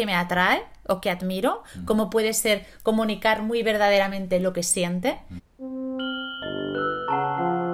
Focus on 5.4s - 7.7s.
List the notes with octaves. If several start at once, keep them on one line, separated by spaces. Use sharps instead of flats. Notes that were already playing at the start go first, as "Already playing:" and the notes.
C4
F6 F#7 G7
G1 D#5
B4 E6 F#6
C#3 F#5 A5 A#5 C#6
F3 F#5